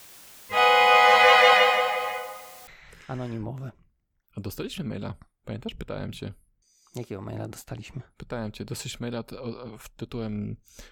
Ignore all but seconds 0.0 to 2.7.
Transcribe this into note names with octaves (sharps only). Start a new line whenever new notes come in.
B4 C5 D#5 F#5 G#5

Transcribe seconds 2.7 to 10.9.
Anonimowy. A dostaliśmy maila. Pamiętasz? Pytałem cię. Jakiego maila dostaliśmy? Pytałem cię, dostaliśmy maila t- o- w tytułem